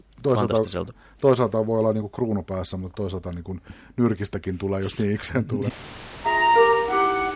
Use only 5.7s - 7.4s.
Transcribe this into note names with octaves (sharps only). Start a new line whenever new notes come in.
F4 G#4 E5 A#5
G4 A#4 F5
D#4 E4 G4 F#5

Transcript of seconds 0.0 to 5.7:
toisaalta, toisaalta voi olla niin kuin kruunu päässä, mutta toisaalta niin kuin nyrkistäkin tulee, jos niin ikseen tulee.